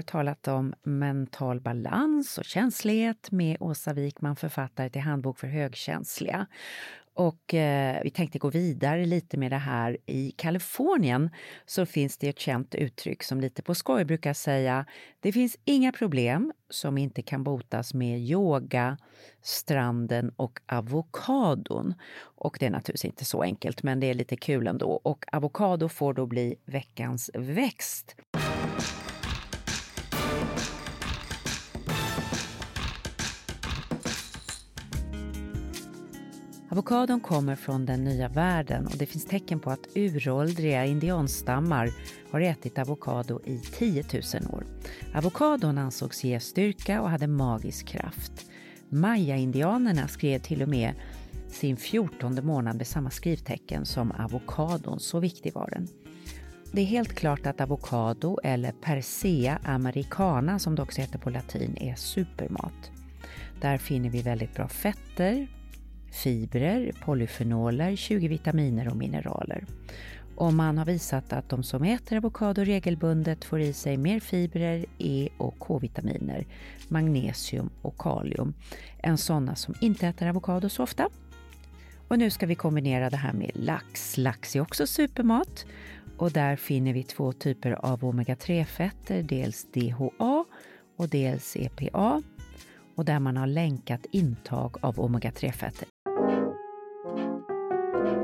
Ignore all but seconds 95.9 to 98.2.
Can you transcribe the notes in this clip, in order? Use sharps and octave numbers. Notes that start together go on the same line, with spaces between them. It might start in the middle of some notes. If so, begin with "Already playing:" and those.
G4
G2 D#3 G#3 C4 G#4
F3 A3 C#4
G4
F#4
C2 B2 G#3 B3 F4
E4